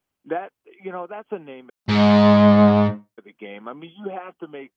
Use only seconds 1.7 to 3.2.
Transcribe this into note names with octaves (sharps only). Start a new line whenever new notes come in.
G#2 G#3